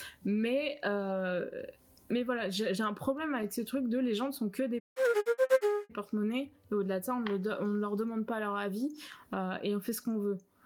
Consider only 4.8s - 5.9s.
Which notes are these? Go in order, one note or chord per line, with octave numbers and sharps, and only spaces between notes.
C5
A#4
G#4
A#4
C5
C5
G#4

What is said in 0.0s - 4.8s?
Mais mais voilà, j'ai un problème avec ce truc de les gens ne sont que des